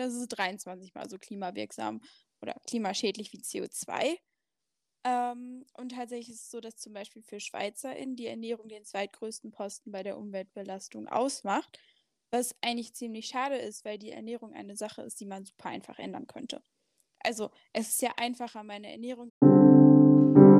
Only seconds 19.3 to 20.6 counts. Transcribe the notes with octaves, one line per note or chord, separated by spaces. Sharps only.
D3 G3 C4
D3 G3 C4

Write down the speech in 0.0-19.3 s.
das ist 23 mal so klimawirksam oder klimaschädlich wie CO2. Ähm, und tatsächlich ist es so, dass zum Beispiel für SchweizerInnen die Ernährung den zweitgrößten Posten bei der Umweltbelastung ausmacht, was eigentlich ziemlich schade ist, weil die Ernährung eine Sache ist, die man super einfach ändern könnte. Also es ist ja einfacher, meine Ernährung